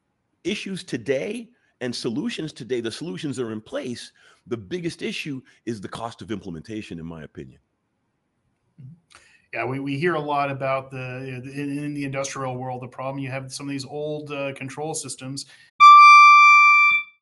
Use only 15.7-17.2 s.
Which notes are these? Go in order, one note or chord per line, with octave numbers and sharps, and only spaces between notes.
D6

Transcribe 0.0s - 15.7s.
issues today and solutions today, the solutions are in place. The biggest issue is the cost of implementation, in my opinion. Mm -hmm yeah, we, we hear a lot about the in, in the industrial world the problem you have some of these old uh, control systems